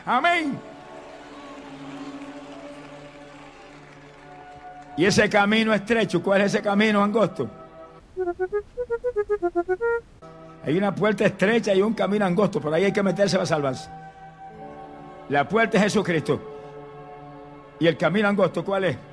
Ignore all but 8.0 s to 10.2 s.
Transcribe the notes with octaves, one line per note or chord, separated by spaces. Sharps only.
F#4
F4
F#4
G#4
B4
A#4
B4
G#4
G#4
F4
F4
F#4
A#4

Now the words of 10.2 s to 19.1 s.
Hay una puerta estrecha y un camino angosto, por ahí hay que meterse para salvarse. La puerta es Jesucristo. ¿Y el camino angosto cuál es?